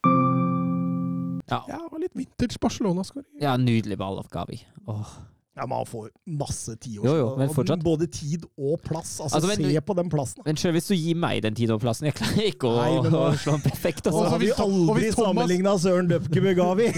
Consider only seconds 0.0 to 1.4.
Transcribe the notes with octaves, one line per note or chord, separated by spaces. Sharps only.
C3 F3 C4 D6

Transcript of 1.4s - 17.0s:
Ja, Ja, var litt vintage Barcelona-skåring. ja nydelig ball av Gavi. Åh. Ja, Man får masse og fortsatt. Både tid og plass. Altså, Altså, men Se på den plassen. Men selv hvis du gir meg den tid og plassen jeg klarer ikke å, Nei, men å slå den perfekt. Og så Altså. har vi aldri Thomas- sammenligna Søren Døpke med Gavi!